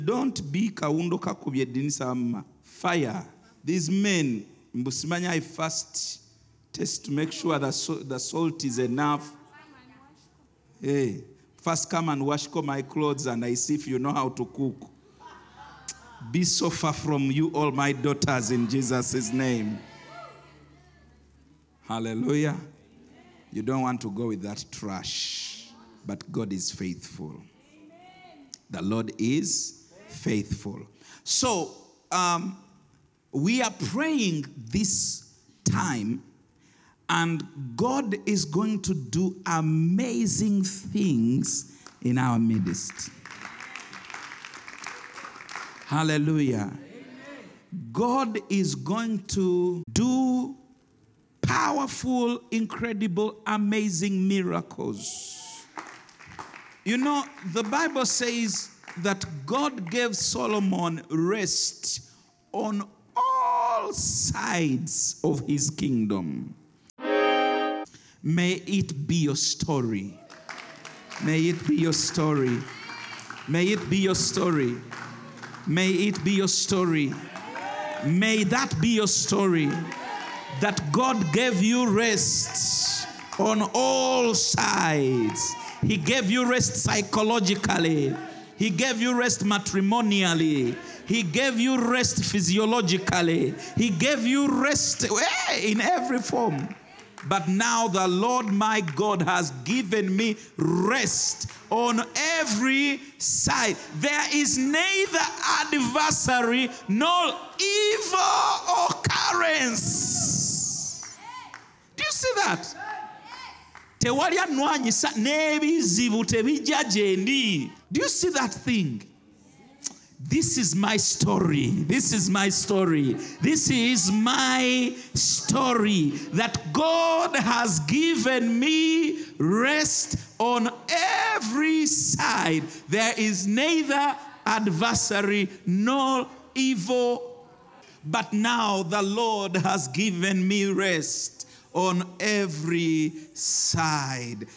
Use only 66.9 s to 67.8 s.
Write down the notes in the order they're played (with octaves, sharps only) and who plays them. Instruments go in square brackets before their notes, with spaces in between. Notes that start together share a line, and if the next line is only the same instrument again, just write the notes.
[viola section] C4 D#4 G#4 C#5 G5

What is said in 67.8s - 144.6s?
May it be your story. May it be your story. May it be your story. May it be your story. May that be your story. That God gave you rest on all sides. He gave you rest psychologically. He gave you rest matrimonially. He gave you rest physiologically. He gave you rest in every form. But now the Lord my God has given me rest on every side. There is neither adversary nor evil occurrence. Do you see that? Tewali anwanyisa n'ebizibu tebijja gye ndi do you see that thing this is my story. This is my story. This is my story that God has given me rest on every side. There is neither adversary nor evil. But now the Lord has given me rest on every side.